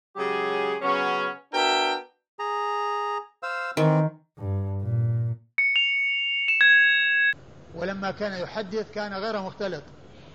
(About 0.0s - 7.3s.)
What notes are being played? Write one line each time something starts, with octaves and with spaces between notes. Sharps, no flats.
C#3 F#3 G#3 G4 G#4
C#3 F#3 B3 C#4
B3 D4 F#4 A#4 E5 G5
G#4 A#5
C5 F5 E6
D#3 E3 C4
G2
A#2
C#7
F7
E7
G#6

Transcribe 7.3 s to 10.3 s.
ولما كان يحدث كان غير مختلط.